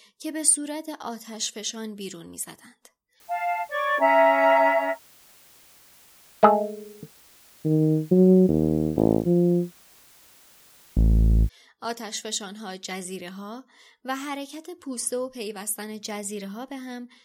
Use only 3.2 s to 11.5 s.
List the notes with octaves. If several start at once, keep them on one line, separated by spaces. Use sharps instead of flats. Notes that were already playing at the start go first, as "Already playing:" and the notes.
F5 A5
C#5 D5 C#6
C#4 E5 A#5
G#3 A3 G#4
D#3
F#3
D#2
A1
F3
A1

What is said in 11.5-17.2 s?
آتش فشان ها جزیره ها و حرکت پوسته و پیوستن جزیره ها به هم